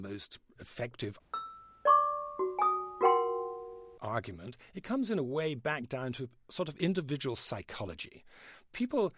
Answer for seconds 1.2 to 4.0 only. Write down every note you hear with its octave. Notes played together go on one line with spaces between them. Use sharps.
E6
D5 C#6 D6
F#4
G#5 D#6
F4 F#4 A#4 F#5 G5 C6